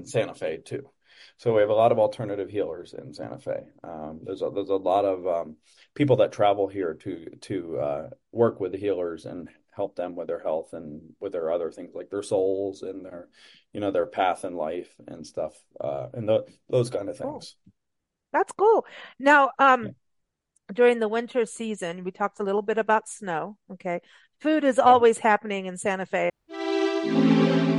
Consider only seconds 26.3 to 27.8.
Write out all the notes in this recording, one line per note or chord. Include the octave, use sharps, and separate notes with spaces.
E4 G4 E5
E3 A3 C4 C#4 G4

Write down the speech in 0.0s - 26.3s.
Santa Fe too. So we have a lot of alternative healers in Santa Fe. Um, there's a, there's a lot of um, people that travel here to to uh, work with the healers and help them with their health and with their other things like their souls and their you know their path in life and stuff uh, and tho- those kind of Cool. things. That's cool. Now, Yeah. um, during the winter season, we talked a little bit about snow. Okay. Food is always happening in Santa Fe.